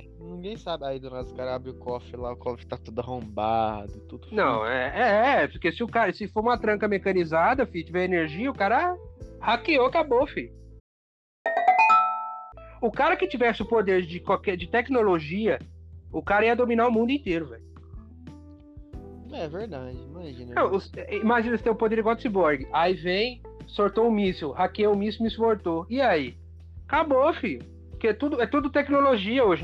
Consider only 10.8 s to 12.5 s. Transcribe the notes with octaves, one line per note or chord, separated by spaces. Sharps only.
E5
F5
F#5
A5
E6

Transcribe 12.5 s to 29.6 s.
O cara que tivesse o poder de qualquer de tecnologia, O cara ia dominar o mundo inteiro, velho. É verdade, imagina. Não, os- imagina você ter o poder igual do Cyborg. Aí vem, sortou um míssil, hackeia o míssil, o míssil voltou. E aí? Acabou, filho. Porque é tudo, é tudo tecnologia hoje.